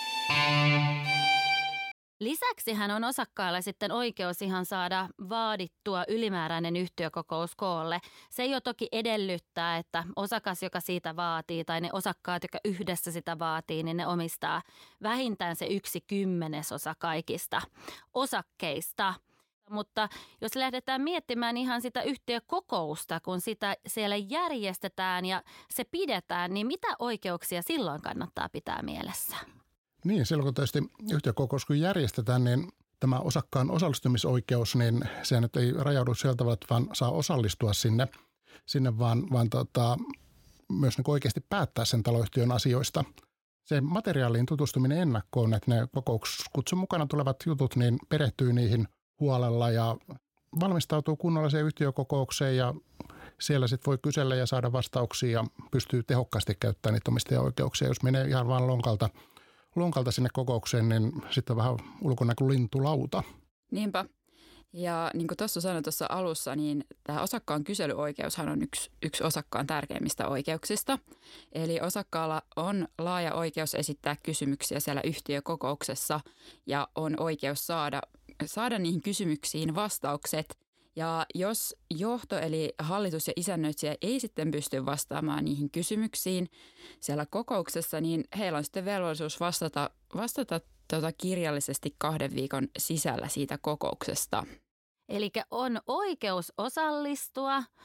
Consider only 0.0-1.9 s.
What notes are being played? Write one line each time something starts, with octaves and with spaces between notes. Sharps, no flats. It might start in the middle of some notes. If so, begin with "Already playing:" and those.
Already playing: A5
D3
G5